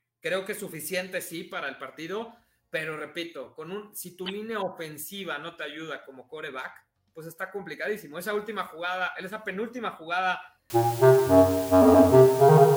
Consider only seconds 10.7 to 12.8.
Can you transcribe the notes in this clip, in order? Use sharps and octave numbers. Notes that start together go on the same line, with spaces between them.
A#2
C3
F#2
F#2
F2
F#2
C3
C#3
D#3
C#3